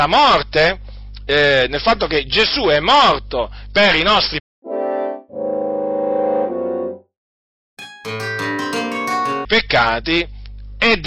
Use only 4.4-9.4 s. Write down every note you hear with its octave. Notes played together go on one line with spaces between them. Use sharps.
A3 C4 D4 E4 G4 A4
D#2 G#2 A#3 C4 B4 C#5
F#2 G3 B3 F4 F#4 C5
G#5
A2
G4
G2
C4
A#3
C#5
F#4
C#3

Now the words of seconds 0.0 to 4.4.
morte, eh, nel fatto che Gesù è morto per i nostri